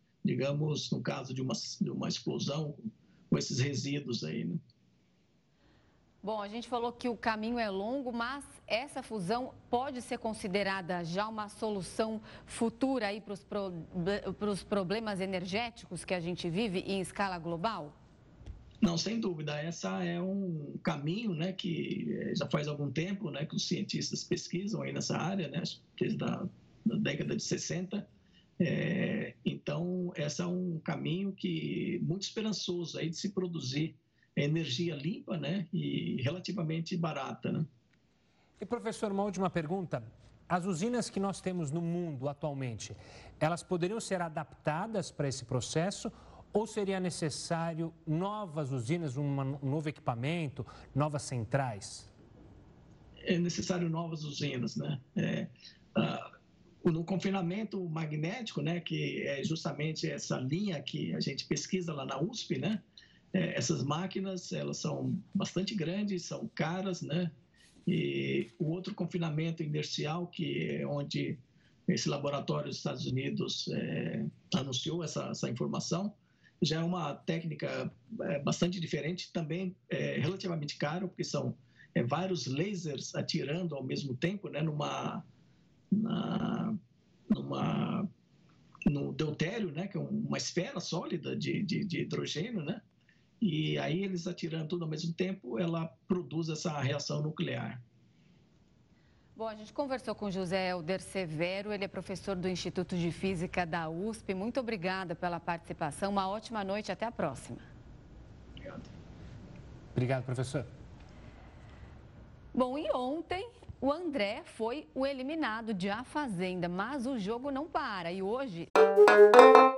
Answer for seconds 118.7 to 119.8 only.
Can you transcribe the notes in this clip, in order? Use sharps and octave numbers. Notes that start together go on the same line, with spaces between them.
G3 A4
G#4
G#3
G#4
B3
C4 A4
C4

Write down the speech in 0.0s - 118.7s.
digamos, no caso de uma, de uma explosão, com esses resíduos aí, né? Bom, a gente falou que o caminho é longo, mas essa fusão pode ser considerada já uma solução futura aí para os pro, problemas energéticos que a gente vive em escala global? Não, sem dúvida. Essa é um caminho, né, que eh, já faz algum tempo, né, que os cientistas pesquisam aí nessa área, né, desde a da década de 60. É, então, esse é um caminho que muito esperançoso aí de se produzir energia limpa né, e relativamente barata. Né? E, professor, uma última pergunta. As usinas que nós temos no mundo atualmente, elas poderiam ser adaptadas para esse processo ou seria necessário novas usinas, um novo equipamento, novas centrais? É necessário novas usinas, né? É, uh, no confinamento magnético, né, que é justamente essa linha que a gente pesquisa lá na USP, né? É, essas máquinas, elas são bastante grandes, são caras, né? E o outro confinamento inercial, que é onde esse laboratório dos Estados Unidos é, anunciou essa, essa, informação, já é uma técnica é, bastante diferente, também é, relativamente caro, porque são é, vários lasers atirando ao mesmo tempo, né? Numa, na, numa no deutério, né? Que é uma esfera sólida de, de, de hidrogênio, né? E aí eles atirando tudo ao mesmo tempo, ela produz essa reação nuclear. Bom, a gente conversou com José Helder Severo, ele é professor do Instituto de Física da USP. Muito obrigada pela participação, uma ótima noite, até a próxima. Obrigado. Obrigado, professor. Bom, e ontem o André foi o eliminado de A Fazenda, mas o jogo não para e hoje